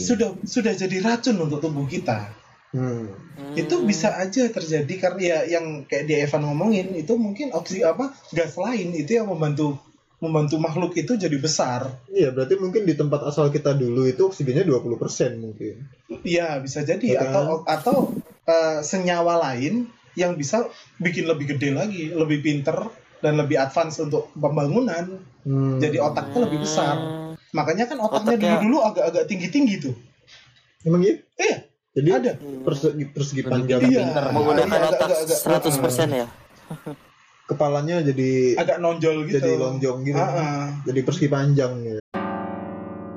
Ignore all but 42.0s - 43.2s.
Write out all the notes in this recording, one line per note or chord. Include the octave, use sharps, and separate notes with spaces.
F#2 A2 F3 G3 D4 D#4